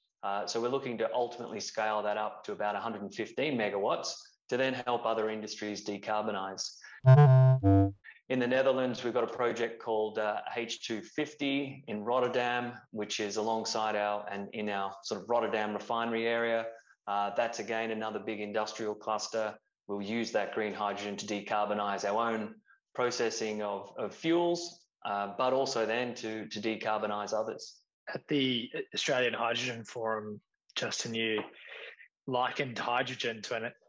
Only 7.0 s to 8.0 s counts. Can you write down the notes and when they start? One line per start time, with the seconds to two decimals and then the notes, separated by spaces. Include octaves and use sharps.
7.06 C3
7.16 D3
7.26 C3
7.63 G2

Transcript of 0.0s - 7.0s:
Uh, so we're looking to ultimately scale that up to about 115 megawatts to then help other industries decarbonize.